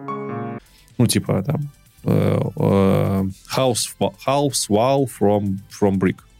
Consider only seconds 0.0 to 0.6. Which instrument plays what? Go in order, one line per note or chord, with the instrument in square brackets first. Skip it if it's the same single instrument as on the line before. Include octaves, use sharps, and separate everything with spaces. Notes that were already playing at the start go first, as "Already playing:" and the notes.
Already playing: [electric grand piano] C#3
G#3 C#6
A#2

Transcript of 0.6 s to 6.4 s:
Ну, типа там uh, uh, house, house wall from, from brick.